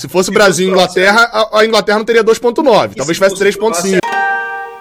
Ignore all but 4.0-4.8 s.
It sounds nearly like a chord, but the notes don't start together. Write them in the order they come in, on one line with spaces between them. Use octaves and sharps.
A#4 G4 G5